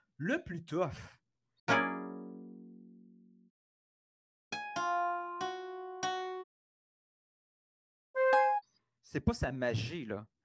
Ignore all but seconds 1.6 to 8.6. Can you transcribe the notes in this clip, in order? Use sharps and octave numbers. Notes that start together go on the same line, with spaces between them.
F#3 A#3 C#4 E4 G#4 D5
G#5
F4
F#4
F#4
C5
G#5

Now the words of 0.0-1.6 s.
le plus tough,